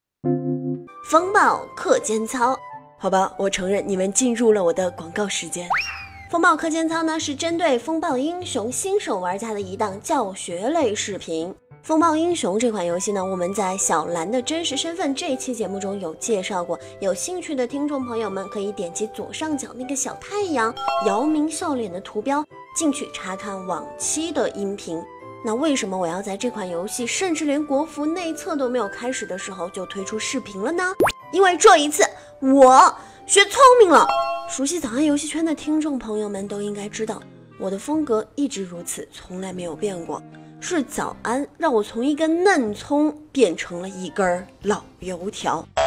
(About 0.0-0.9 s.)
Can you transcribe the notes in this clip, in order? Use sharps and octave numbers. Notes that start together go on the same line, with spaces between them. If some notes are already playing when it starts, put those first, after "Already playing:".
D3 C4 F4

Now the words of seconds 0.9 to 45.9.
《风暴课间操》。好吧，我承认你们进入了我的广告时间。风暴课间操呢，是针对风暴英雄新手玩家的一档教学类视频。风暴英雄这款游戏呢，我们在小蓝的真实身份这一期节目中有介绍过，有兴趣的听众朋友们可以点击左上角那个小太阳，姚明笑脸的图标进去查看往期的音频。那为什么我要在这款游戏甚至连国服内测都没有开始的时候就推出视频了呢？因为这一次我。学聪明了，熟悉早安游戏圈的听众朋友们都应该知道，我的风格一直如此，从来没有变过。是早安让我从一根嫩葱变成了一根老油条。